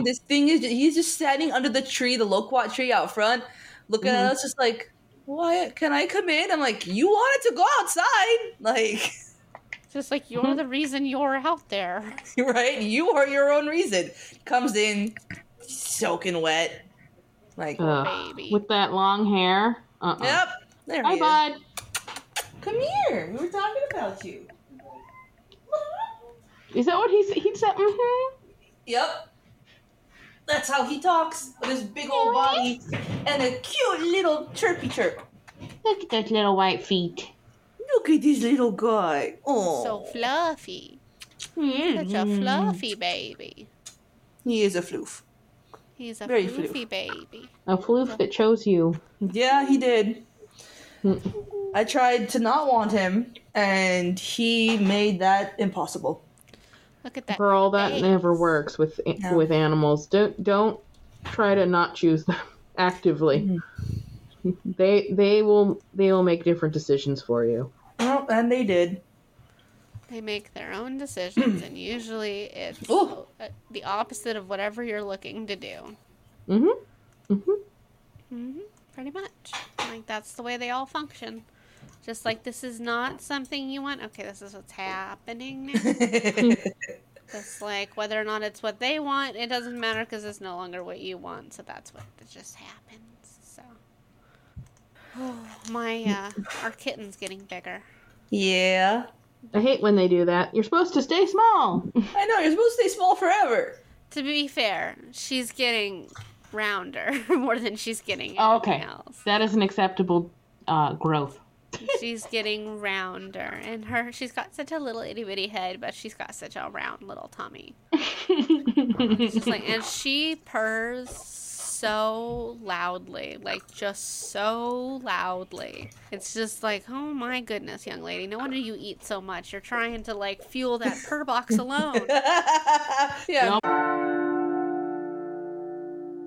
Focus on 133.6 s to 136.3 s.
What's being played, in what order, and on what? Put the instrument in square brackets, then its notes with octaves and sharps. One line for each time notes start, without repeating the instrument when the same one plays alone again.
[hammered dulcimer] D3 F3 A4 F#5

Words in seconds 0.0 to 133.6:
This thing is, he's just standing under the tree, the loquat tree out front, looking Mm-hmm. at us, just like, what? Can I come in? I'm like, you wanted to go outside, like. Just like you're Mm-hmm. the reason you're out there. right? You are your own reason. Comes in soaking wet. Like, Ugh. baby. with that long hair. Uh. uh yep. There Hi, he is. bud. Come here. We were talking about you. Is that what he said? He said, mm-hmm. Yep. That's how he talks with his big old body and a cute little chirpy chirp. Look at those little white feet. Look at this little guy. Oh, So fluffy. Mm-hmm. Such a fluffy baby. he is a floof. He's a Very floofy floof. baby. A floof that chose you. Yeah, he did. I tried to not want him, and he made that impossible. Look at that. Girl, that face. never works with No. with animals. Don't don't try to not choose them actively. They they will they will make different decisions for you. Well, and they did. They make their own decisions, and usually it's Ooh. uh, the opposite of whatever you're looking to do. Mm-hmm. Mm-hmm. hmm Pretty much. Like that's the way they all function. Just like this is not something you want. Okay, this is what's happening now. Just like whether or not it's what they want, it doesn't matter because it's no longer what you want. So that's what it just happens. So, oh, my uh, our kitten's getting bigger. yeah. I hate when they do that. You're supposed to stay small. I know, you're supposed to stay small forever. To be fair, she's getting rounder more than she's getting Oh, okay. else. That is an acceptable uh, growth. She's getting rounder, and her she's got such a little itty bitty head, but she's got such a round little tummy. Like, and she purrs so loudly, like just so loudly. It's just like, oh my goodness, young lady, no wonder you eat so much. You're trying to like fuel that purr box alone. yeah, Nope.